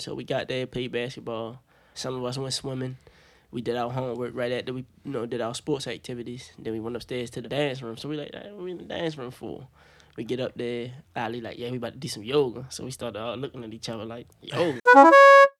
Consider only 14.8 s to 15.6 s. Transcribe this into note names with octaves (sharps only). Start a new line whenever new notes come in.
B4
C#4
E4
C#5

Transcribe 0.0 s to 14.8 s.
So we got there, played basketball. Some of us went swimming. We did our homework right after we, you know, did our sports activities. Then we went upstairs to the dance room. So we like, "Hey, we in the dance room for? We get up there, Ali like, yeah, we about to do some yoga. So we started all looking at each other like, yoga?